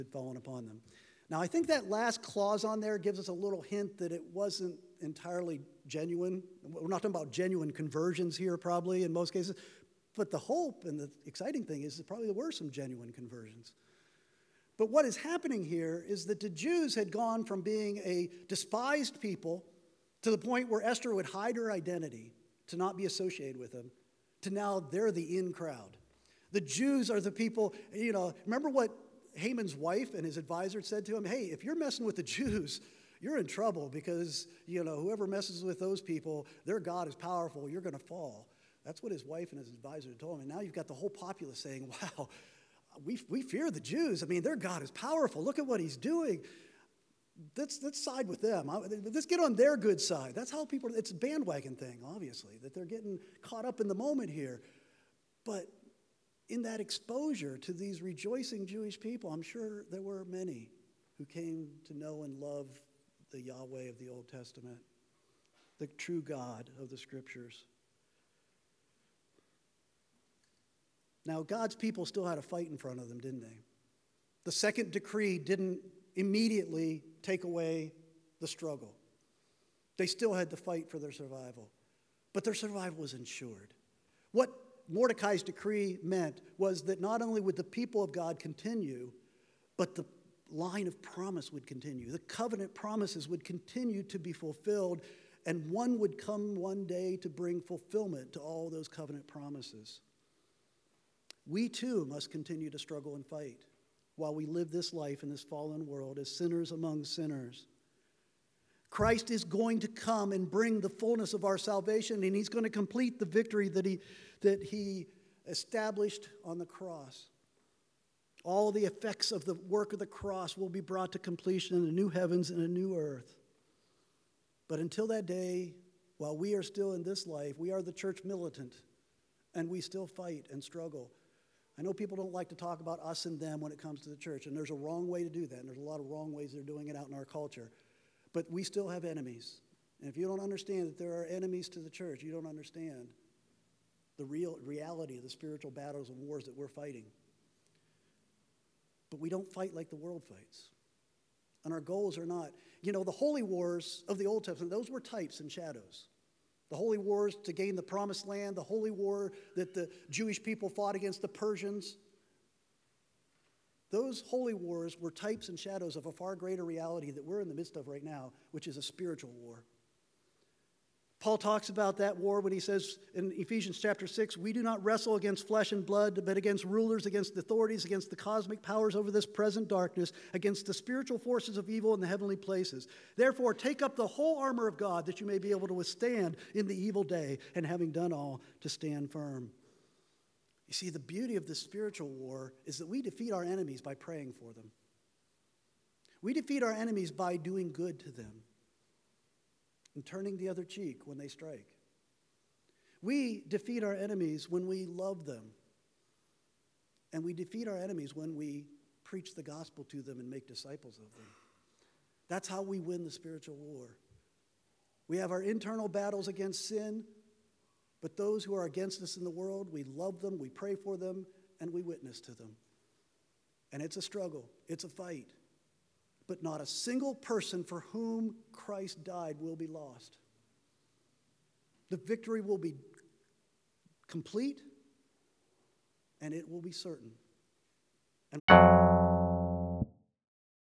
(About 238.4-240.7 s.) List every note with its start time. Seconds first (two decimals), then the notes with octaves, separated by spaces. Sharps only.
238.48 F2 F#3 F#5